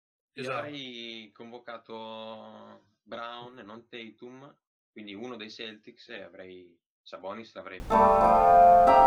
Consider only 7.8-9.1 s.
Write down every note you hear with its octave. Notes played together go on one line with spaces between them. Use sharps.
G3 A3 A4
F3 G5
G4 E5 G5 A#5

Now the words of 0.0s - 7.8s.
Esatto. avrei convocato Brown e non Tatum, quindi uno dei Celtics e avrei Sabonis l'avrei